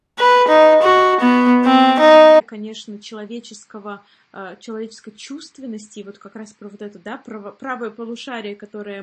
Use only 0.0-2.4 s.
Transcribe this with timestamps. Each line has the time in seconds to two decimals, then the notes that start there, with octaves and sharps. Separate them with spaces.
0.19 B4
0.48 D#4
0.82 F#4
1.21 B3
1.64 C4
2.00 D#4